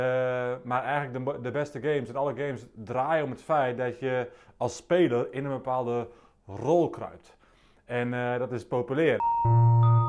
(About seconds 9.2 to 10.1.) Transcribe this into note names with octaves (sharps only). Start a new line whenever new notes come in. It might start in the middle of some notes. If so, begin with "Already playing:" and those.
Already playing: A#5
A#2
D#6